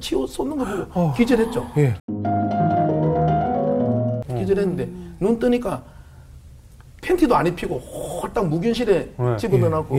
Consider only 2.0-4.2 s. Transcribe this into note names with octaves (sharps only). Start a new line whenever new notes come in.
G#2
G#2 F5
G#2
F5
F3
F5
D#3 D#5
D#2 A#4
B4
D#2 F5
G#3 F5
B3 F#5
C#5
G#3 B4
A#2 D#5
A#2